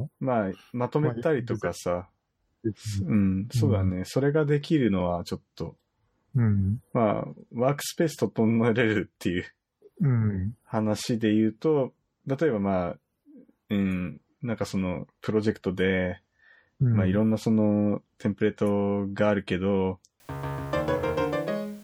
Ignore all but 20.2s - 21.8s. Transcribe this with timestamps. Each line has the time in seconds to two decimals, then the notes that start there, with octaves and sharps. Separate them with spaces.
20.29 C#2
20.43 C#2
20.58 C#2
20.73 D#2 C5 D5
20.88 F1 B4 C#5
21.03 D#2 A#4 C5
21.17 D3 A#4 C5
21.32 E3 C5 D5
21.47 G#3 C#5 D#5